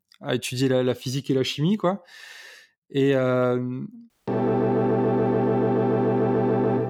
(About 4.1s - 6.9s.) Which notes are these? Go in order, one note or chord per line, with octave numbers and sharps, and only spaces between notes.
B2 G3 C#4 E4 G4 A4